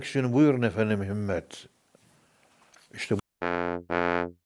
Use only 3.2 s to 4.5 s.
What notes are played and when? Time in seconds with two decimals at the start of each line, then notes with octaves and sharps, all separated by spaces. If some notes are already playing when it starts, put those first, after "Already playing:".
3.42 F2
3.89 F2